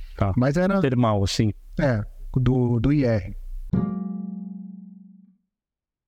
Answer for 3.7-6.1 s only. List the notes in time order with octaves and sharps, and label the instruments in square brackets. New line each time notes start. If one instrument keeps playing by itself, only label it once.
[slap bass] F#3 G#3 A#3